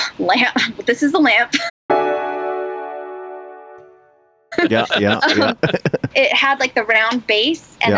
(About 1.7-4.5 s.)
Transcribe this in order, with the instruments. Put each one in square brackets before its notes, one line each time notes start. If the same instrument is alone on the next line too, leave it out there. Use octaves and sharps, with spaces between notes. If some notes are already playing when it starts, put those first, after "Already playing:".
[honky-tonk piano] D4 F#4 A4 D5 E5 G#5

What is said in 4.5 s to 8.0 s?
Yeah, yeah, yeah. Um, it had like the round base and Yeah.